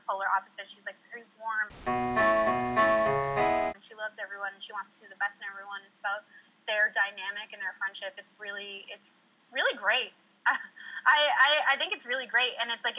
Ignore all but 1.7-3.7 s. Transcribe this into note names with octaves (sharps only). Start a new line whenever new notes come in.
B2
A3 C#4 E4
B2
A3 C#4 E4
C#3
G#3 B3 E4